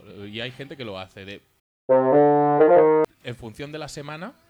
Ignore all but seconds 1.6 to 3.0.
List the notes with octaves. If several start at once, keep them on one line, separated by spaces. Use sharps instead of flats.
C3
D3
D#3
F3
D#3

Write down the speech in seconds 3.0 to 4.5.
en función de la semana,